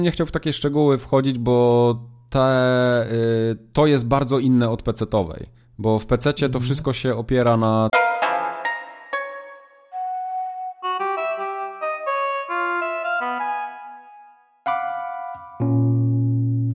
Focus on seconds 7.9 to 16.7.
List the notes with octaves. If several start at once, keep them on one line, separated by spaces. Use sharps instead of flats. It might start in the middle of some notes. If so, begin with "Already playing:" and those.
A#4 B4 D#5 F5
C#3 E3 F3
A#5
C#5
F#5
F#4
G4
E5
G4
D#5
C#5
F4
E5
F5
B3
G#5
F5 F#5 B5 D6
A#2 C#4